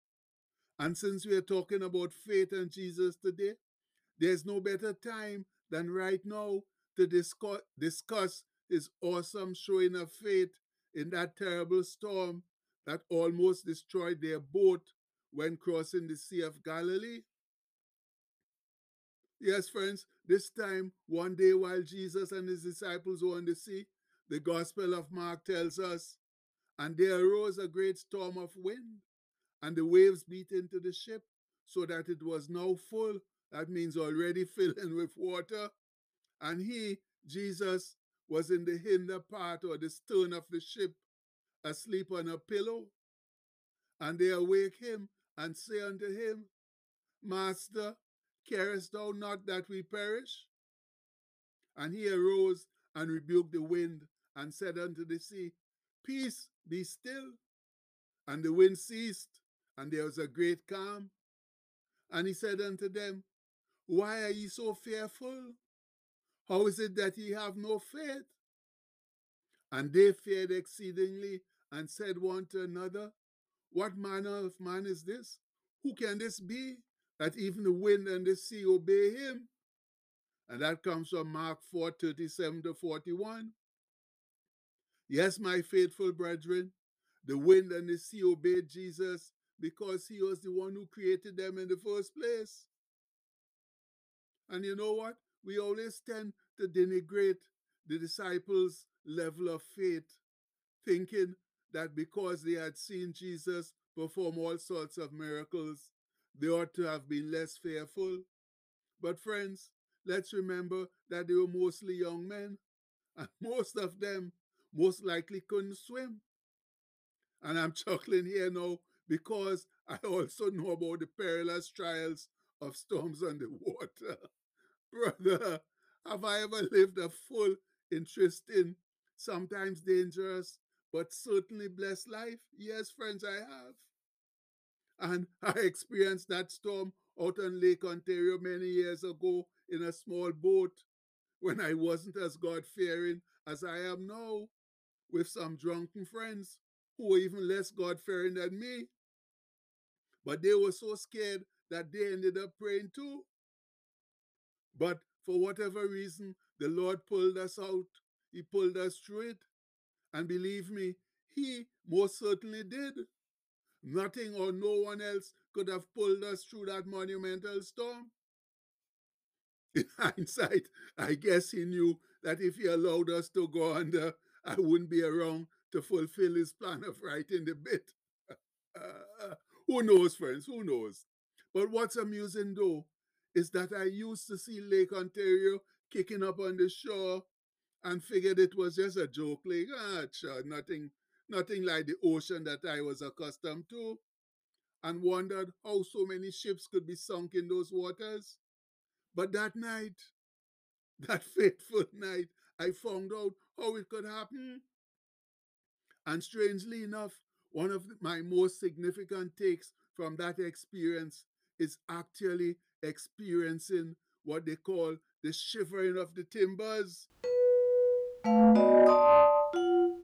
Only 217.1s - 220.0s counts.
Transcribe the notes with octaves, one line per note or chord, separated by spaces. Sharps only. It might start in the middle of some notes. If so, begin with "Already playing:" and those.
B4
A3 B4 F5
B3 F#4 D5 D#5 G#5
D5 A5 C6 D#6
F4 F#5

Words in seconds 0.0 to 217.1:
And since we are talking about faith and Jesus today, there's no better time than right now to discuss, discuss his awesome showing of faith in that terrible storm that almost destroyed their boat when crossing the Sea of Galilee. Yes, friends, this time, one day while Jesus and his disciples were on the sea, the Gospel of Mark tells us, and there arose a great storm of wind, and the waves beat into the ship, so that it was now full. That means already filling with water. And he, Jesus, was in the hinder part or the stern of the ship, asleep on a pillow. And they awake him and say unto him, Master, Carest thou not that we perish? And he arose and rebuked the wind and said unto the sea, Peace, be still. And the wind ceased, and there was a great calm. And he said unto them, Why are ye so fearful? How is it that ye have no faith? And they feared exceedingly and said one to another, What manner of man is this? Who can this be? That even the wind and the sea obey him. And that comes from Mark 4 37 to 41. Yes, my faithful brethren, the wind and the sea obeyed Jesus because he was the one who created them in the first place. And you know what? We always tend to denigrate the disciples' level of faith, thinking that because they had seen Jesus perform all sorts of miracles, they ought to have been less fearful. But, friends, let's remember that they were mostly young men, and most of them most likely couldn't swim. And I'm chuckling here now because I also know about the perilous trials of storms on the water. Brother, have I ever lived a full, interesting, sometimes dangerous, but certainly blessed life? Yes, friends, I have. And I experienced that storm out on Lake Ontario many years ago in a small boat when I wasn't as God fearing as I am now with some drunken friends who were even less God fearing than me. But they were so scared that they ended up praying too. But for whatever reason, the Lord pulled us out. He pulled us through it. And believe me, He most certainly did. Nothing or no one else could have pulled us through that monumental storm. In hindsight, I guess he knew that if he allowed us to go under, I wouldn't be around to fulfill his plan of writing the bit. Uh, who knows, friends? Who knows? But what's amusing though is that I used to see Lake Ontario kicking up on the shore and figured it was just a joke, like, ah, sure, nothing, nothing like the ocean that I was accustomed to, and wondered how so many ships could be sunk in those waters. But that night, that fateful night, I found out how it could happen. And strangely enough, one of my most significant takes from that experience is actually experiencing what they call the shivering of the timbers.